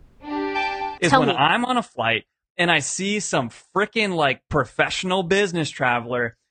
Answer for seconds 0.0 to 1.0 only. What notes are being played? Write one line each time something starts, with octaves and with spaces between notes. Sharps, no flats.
D4 G4
G5 A5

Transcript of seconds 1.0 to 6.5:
is when me. I'm on a flight and I see some freaking like professional business traveler